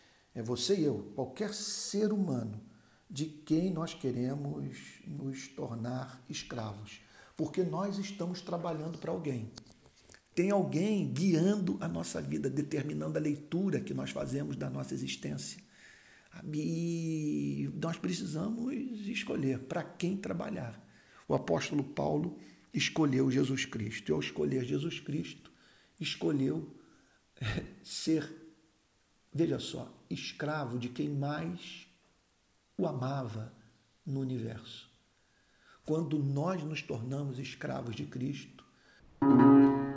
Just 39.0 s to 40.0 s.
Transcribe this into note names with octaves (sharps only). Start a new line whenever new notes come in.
C#3
B2
C#3